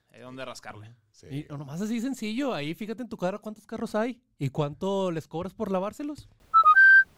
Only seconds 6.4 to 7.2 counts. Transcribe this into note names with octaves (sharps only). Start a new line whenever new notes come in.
E6
D#6
G6